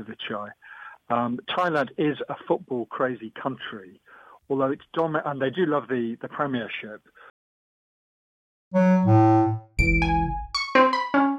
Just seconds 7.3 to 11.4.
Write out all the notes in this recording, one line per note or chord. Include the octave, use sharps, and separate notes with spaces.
F#3
A2
G1 C#2 E3 D7
G#5
C#6
C4
B5
C#4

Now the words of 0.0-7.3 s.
Vichai. Um, Thailand is a football crazy country, although it's dominant, and they do love the, the Premiership